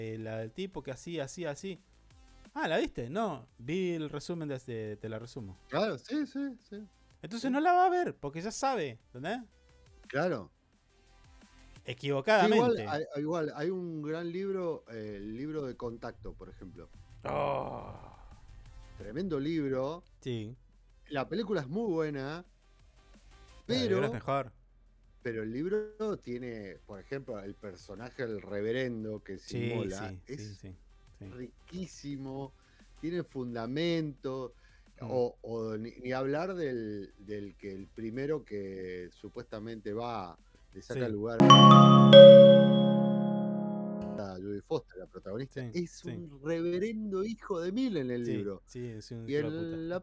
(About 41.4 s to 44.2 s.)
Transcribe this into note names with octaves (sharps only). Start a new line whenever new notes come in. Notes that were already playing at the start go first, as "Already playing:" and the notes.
Already playing: C#3 F3 G#3
C#6
D#6
C#5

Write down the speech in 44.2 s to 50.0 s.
a Judy Foster, la protagonista, es un reverendo hijo de mil en el libro. Sí, es un Y en puta. la